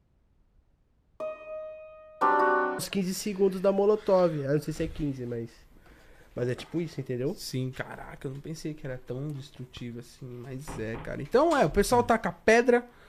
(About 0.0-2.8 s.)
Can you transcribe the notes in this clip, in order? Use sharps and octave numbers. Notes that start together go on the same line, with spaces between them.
D#5
F#3 G3 C4 D4
F#4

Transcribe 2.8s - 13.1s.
os 15 segundos da Molotov. Eu não sei se é 15, mas. Mas é tipo isso, entendeu? Sim, caraca, eu não pensei que era tão destrutivo assim, mas é, cara. Então é, o pessoal taca pedra,